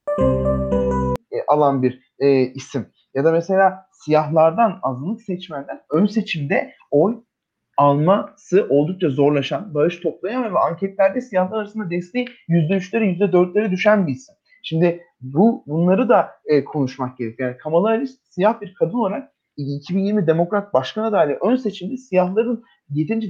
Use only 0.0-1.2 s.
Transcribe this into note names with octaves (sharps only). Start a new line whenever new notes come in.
D5
C2 C3 G3 C5
D5
C2 C3 G3 B4
B4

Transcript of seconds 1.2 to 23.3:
e, alan bir e, isim. Ya da mesela siyahlardan, azınlık seçmenden ön seçimde oy alması oldukça zorlaşan, bağış toplayan ve anketlerde siyahlar arasında desteği %3'lere %4'lere düşen bir isim. Şimdi bu bunları da e, konuşmak gerekiyor. Yani Kamala Harris siyah bir kadın olarak 2020 Demokrat Başkan adaylığı ön seçimde siyahların yeterince